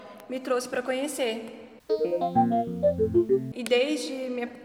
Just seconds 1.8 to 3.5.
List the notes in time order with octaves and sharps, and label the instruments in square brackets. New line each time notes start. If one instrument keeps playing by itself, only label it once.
[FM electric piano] D#4 [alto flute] A4
[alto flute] A#4
[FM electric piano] F3
[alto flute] C5
[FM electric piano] C4 [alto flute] F5
[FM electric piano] A#2 [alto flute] G5
[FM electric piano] A#3 [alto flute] F5
[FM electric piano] F2
[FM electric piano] C4 [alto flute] D5
[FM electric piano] A2 [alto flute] A4
[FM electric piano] A3 [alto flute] F4
[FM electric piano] C3 [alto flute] G4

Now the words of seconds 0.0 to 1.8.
me trouxe para conhecer.